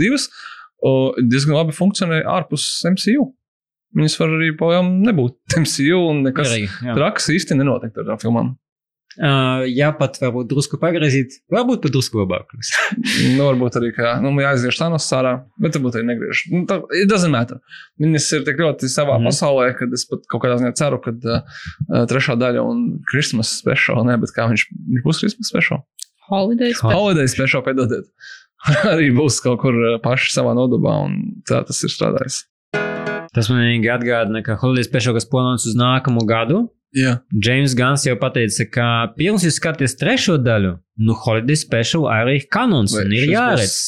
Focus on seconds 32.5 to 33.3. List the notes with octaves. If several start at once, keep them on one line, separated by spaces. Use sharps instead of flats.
E2 G#3 B3
E3
G#3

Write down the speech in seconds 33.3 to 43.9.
Tas man vienīgi atgādina, ka Holiday Special, kas plānots uz nākamo gadu, Jā, James Gans jau pateica, ka pirms jūs skatāties trešo daļu, nu Holiday Special arī ir kanons un ir jāredz.